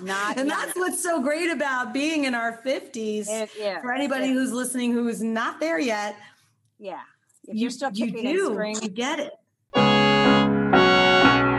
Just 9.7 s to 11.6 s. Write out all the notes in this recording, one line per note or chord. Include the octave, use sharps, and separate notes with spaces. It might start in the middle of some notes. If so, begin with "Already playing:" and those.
C#2 C#3 G#3 B3 G#4 C#5
C#2 C#3 G#3 B3
B1 B2 F#3 C#4 F#4 C#5 F#5
B1 B2 F#3 C#4 F#4